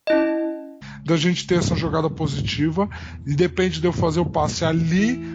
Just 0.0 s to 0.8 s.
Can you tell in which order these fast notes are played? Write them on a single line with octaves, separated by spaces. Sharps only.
D#5 E4 C#4